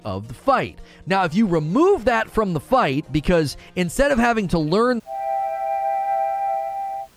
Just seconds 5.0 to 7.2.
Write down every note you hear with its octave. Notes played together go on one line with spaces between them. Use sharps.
E5 G5